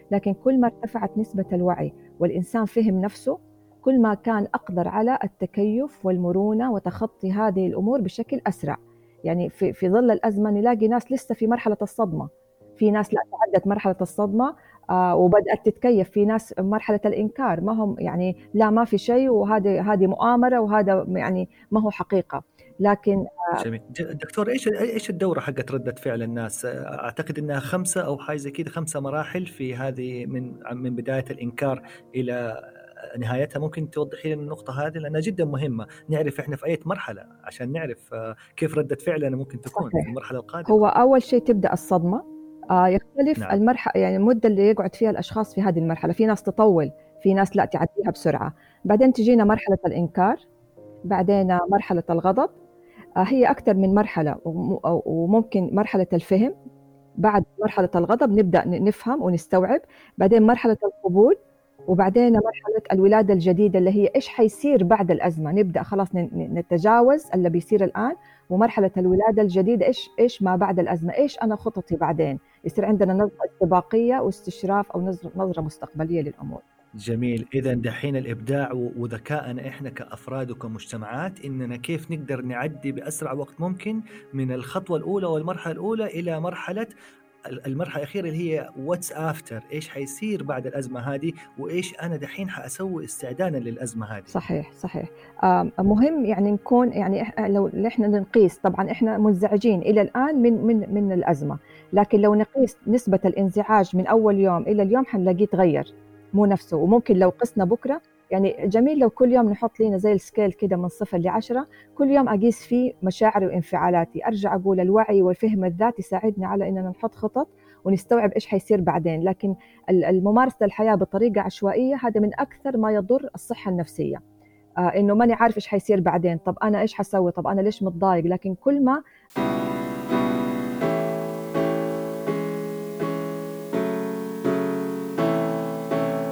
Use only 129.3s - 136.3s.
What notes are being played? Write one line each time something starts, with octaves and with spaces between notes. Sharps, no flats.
C#2 B2 G3 B3 E4
C#2 B2 G3 B3 E4
E3 A3 C#4 E4 G4
E3 A3 C#4 E4 G4
E3 G#3 C#4
E3 G#3 C#4
C#3 F#3 A3
C#3 F#3 A3
C3 E3 A3 C#4 E4
C3 E3 A3 C#4 E4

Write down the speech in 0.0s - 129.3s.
لكن كل ما ارتفعت نسبة الوعي والإنسان فهم نفسه كل ما كان أقدر على التكيف والمرونة وتخطي هذه الأمور بشكل أسرع. يعني في في ظل الأزمة نلاقي ناس لسه في مرحلة الصدمة. في ناس لا تعدت مرحلة الصدمة آه وبدأت تتكيف. في ناس مرحلة الإنكار. ما هم يعني لا ما في شيء وهذه هذه مؤامرة وهذا يعني ما هو حقيقة. لكن آه جميل. دكتور إيش إيش الدورة حقت ردة فعل الناس؟ أعتقد إنها خمسة أو حاجة زي كذا خمسة مراحل في هذه من من بداية الإنكار إلى نهايتها ممكن توضحي لنا النقطة هذه لأنها جدا مهمة. نعرف إحنا في أي مرحلة عشان نعرف آه، كيف ردة فعلنا ممكن تكون صحيح. في المرحلة القادمة. هو أول شيء تبدأ الصدمة. آه يختلف نعم. المرحلة يعني المدة اللي يقعد فيها الأشخاص في هذه المرحلة. في ناس تطول في ناس لا تعديها بسرعة. بعدين تجينا مرحلة الإنكار بعدين مرحلة الغضب. آه هي أكثر من مرحلة وممكن مرحلة الفهم. بعد مرحلة الغضب نبدأ نفهم ونستوعب. بعدين مرحلة القبول. وبعدين مرحلة الولادة الجديدة اللي هي إيش حيصير بعد الأزمة؟ نبدأ خلاص نتجاوز اللي بيصير الآن ومرحلة الولادة الجديدة إيش إيش ما بعد الأزمة؟ إيش أنا خططي بعدين؟ يصير عندنا نظرة استباقية واستشراف أو نظرة مستقبلية للأمور. جميل. إذا دحين الإبداع وذكائنا إحنا كأفراد وكمجتمعات إننا كيف نقدر نعدي بأسرع وقت ممكن من الخطوة الأولى والمرحلة الأولى إلى مرحلة المرحلة الأخيرة اللي هي what's after إيش حيصير بعد الأزمة هذه وإيش أنا دحين حأسوي استعدادا للأزمة هذه. صحيح صحيح. مهم يعني نكون يعني لو إحنا نقيس طبعا إحنا منزعجين إلى الآن من من من الأزمة. لكن لو نقيس نسبة الانزعاج من أول يوم إلى اليوم حنلاقيه تغير مو نفسه. وممكن لو قسنا بكرة يعني جميل لو كل يوم نحط لنا زي ال scale كده من صفر لعشرة كل يوم أقيس فيه مشاعري وانفعالاتي. أرجع أقول الوعي والفهم الذاتي يساعدنا على أننا نحط خطط ونستوعب إيش حيصير بعدين. لكن الممارسة الحياة بطريقة عشوائية هذا من أكثر ما يضر الصحة النفسية. آه إنه ماني عارف إيش حيصير بعدين. طب أنا إيش حسوي؟ طب أنا ليش متضايق؟ لكن كل ما